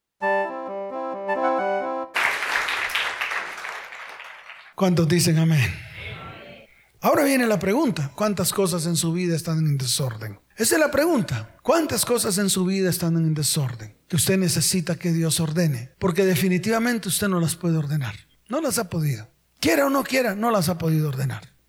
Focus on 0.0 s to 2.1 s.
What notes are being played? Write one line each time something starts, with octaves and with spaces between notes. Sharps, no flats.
G3 A5
C4 E4
G3
C4 E4
G3
A5
C4 E4
F#5
G3 F#5
C4 E4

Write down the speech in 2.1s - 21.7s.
¿Cuántos dicen amén? Ahora viene la pregunta, ¿cuántas cosas en su vida están en desorden? Esa es la pregunta, ¿cuántas cosas en su vida están en desorden que usted necesita que Dios ordene? Porque definitivamente usted no las puede ordenar, no las ha podido. Quiera o no quiera, no las ha podido ordenar.